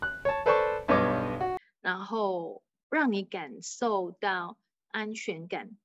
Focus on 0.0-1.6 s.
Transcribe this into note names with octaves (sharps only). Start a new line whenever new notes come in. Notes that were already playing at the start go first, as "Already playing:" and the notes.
F#6
C#5 A5
A4 B4 C5 D5 A5 C#6
B1 G2 B3 C#5 D#5 D6
F#4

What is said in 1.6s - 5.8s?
然后让你感受到安全感。